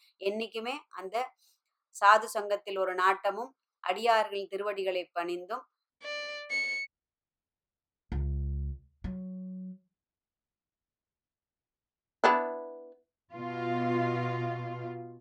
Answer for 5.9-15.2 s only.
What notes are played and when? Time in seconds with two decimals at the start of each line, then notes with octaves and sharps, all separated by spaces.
6.03 D5
6.51 C#7
8.12 C#2
9.04 F#3
12.24 B3 D4 E4
13.34 B2 F4